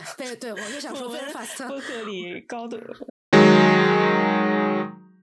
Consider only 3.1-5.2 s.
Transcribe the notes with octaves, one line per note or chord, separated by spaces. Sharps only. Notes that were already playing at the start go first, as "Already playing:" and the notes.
D#3 F#3 G#3